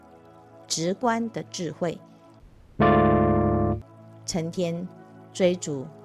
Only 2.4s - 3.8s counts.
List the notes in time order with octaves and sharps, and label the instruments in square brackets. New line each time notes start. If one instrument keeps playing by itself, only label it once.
[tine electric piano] D2 G#2 A3 F4 D5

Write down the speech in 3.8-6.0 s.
成天追逐